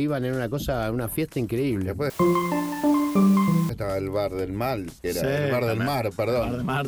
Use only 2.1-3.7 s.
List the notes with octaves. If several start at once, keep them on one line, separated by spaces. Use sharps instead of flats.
F3 C6
C6
D4 A5
A5
D4
C6
G3 D6
C6
E3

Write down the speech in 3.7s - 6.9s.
estaba el bar del mal, que era Sí, el bar del mar, perdón. El bar